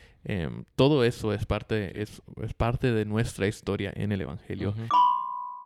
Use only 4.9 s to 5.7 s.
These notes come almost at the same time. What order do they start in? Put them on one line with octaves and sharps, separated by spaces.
D6 B5 C6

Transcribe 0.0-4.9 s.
Em, todo eso es parte, es, es, parte de nuestra historia en el Evangelio